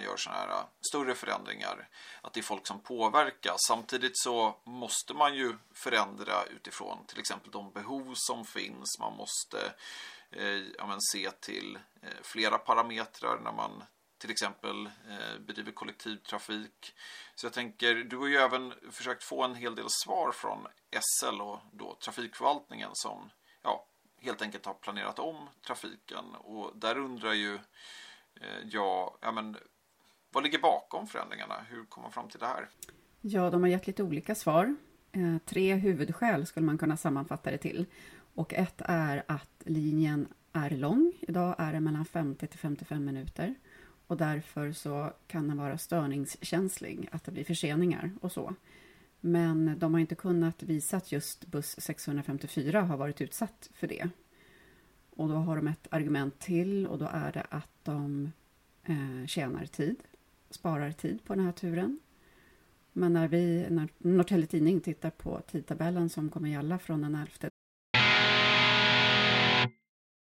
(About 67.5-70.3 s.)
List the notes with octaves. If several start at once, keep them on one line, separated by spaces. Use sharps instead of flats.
B2 G#3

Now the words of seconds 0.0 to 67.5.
gör sådana här eh, större förändringar att det är folk som påverkas. Samtidigt så måste man ju förändra utifrån till exempel de behov som finns. Man måste ja, se till flera parametrar när man till exempel eh, bedriver kollektivtrafik. Så jag tänker, du har ju även försökt få en hel del svar från SL och då trafikförvaltningen som ja, helt enkelt har planerat om trafiken. Och där undrar ju eh, jag, ja men vad ligger bakom förändringarna? Hur kom man fram till det här? Ja, de har gett lite olika svar. Eh, tre huvudskäl skulle man kunna sammanfatta det till. Och ett är att linjen är lång. Idag är det mellan 50 till 55 minuter och därför så kan den vara störningskänslig, att det blir förseningar och så. Men de har inte kunnat visa att just buss 654 har varit utsatt för det. Och då har de ett argument till och då är det att de eh, tjänar tid, sparar tid på den här turen. Men när vi, när Norrtelje Tidning tittar på tidtabellen som kommer gälla från den 11